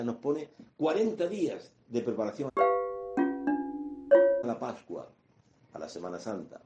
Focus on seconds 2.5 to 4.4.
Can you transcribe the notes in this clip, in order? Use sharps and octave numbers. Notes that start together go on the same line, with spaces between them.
G4 B4 F5
C#4 F4
D4
F4 C5 C#5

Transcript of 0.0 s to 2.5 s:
nos pone 40 días de preparación